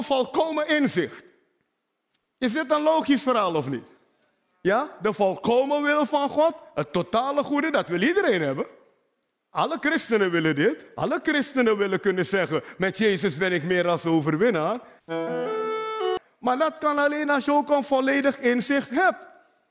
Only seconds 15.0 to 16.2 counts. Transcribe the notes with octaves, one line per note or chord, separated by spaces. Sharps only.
E3
B3
A4
F#4